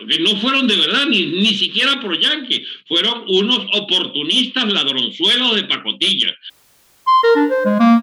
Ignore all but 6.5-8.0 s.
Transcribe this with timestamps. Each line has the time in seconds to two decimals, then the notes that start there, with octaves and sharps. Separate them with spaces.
7.08 C6
7.24 A#4
7.36 D4
7.50 C5
7.65 G#3
7.80 A#3